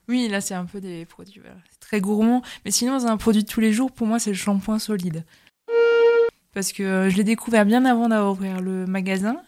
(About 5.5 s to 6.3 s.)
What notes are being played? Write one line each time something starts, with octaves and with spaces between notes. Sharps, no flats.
A#4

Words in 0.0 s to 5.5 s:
Oui, là, c'est un peu des produits voilà, très gourmands. Mais sinon, un produit de tous les jours. Pour moi, c'est le shampoing solide.